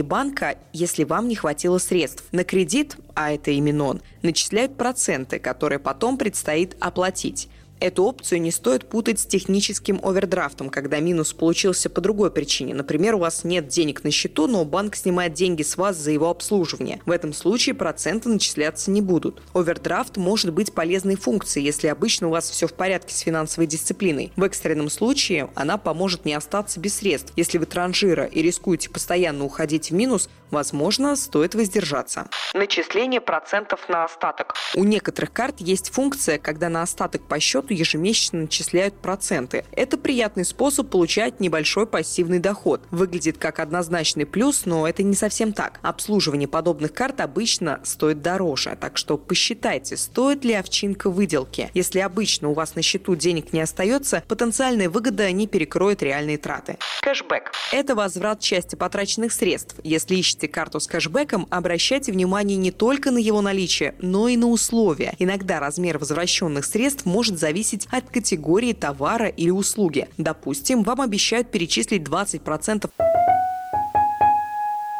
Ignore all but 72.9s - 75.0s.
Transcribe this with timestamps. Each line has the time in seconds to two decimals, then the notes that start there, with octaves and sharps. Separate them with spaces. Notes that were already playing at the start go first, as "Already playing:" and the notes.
73.00 E5
73.15 F5
73.28 F#5
73.73 G#5
73.95 G#5
74.21 G#5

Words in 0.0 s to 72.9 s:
банка, если вам не хватило средств. На кредит, а это именно он, начисляют проценты, которые потом предстоит оплатить. Эту опцию не стоит путать с техническим овердрафтом, когда минус получился по другой причине. Например, у вас нет денег на счету, но банк снимает деньги с вас за его обслуживание. В этом случае проценты начисляться не будут. Овердрафт может быть полезной функцией, если обычно у вас все в порядке с финансовой дисциплиной. В экстренном случае она поможет не остаться без средств. Если вы транжира и рискуете постоянно уходить в минус, возможно, стоит воздержаться. Начисление процентов на остаток. У некоторых карт есть функция, когда на остаток по счету счету ежемесячно начисляют проценты. Это приятный способ получать небольшой пассивный доход. Выглядит как однозначный плюс, но это не совсем так. Обслуживание подобных карт обычно стоит дороже, так что посчитайте, стоит ли овчинка выделки. Если обычно у вас на счету денег не остается, потенциальная выгода не перекроет реальные траты. Кэшбэк. Это возврат части потраченных средств. Если ищете карту с кэшбэком, обращайте внимание не только на его наличие, но и на условия. Иногда размер возвращенных средств может зависеть зависеть от категории товара или услуги. Допустим, вам обещают перечислить 20%